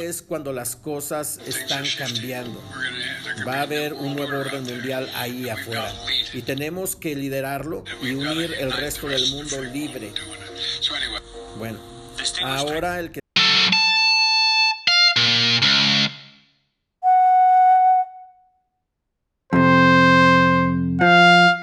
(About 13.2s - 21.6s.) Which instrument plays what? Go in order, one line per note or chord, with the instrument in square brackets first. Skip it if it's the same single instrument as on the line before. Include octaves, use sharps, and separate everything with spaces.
[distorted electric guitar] F#3 A4
A5
F5
A#2
C#2
[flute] F#5
[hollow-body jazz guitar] F2 C3 [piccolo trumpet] C5
[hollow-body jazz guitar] F3 [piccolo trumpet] F5